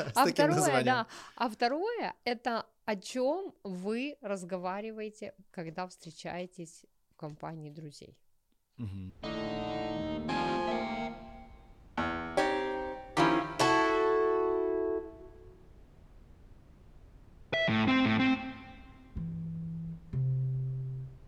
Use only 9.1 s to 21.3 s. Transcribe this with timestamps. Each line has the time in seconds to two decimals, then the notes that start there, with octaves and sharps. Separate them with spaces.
9.24 A#1 A2 D3 D#3 A3 D#4
9.96 D#2
10.29 F3 G3 C4 G#5
10.68 A#3 E5 G5
11.97 E2
12.37 C4 D#4 G4 C#5
13.17 D#3 F3 C#4 E4 F4 G4
13.59 E4 F#4 A4
17.54 E5
17.69 A2
17.88 C4
18.06 A2
18.19 C4
19.15 G2 E3
20.13 C3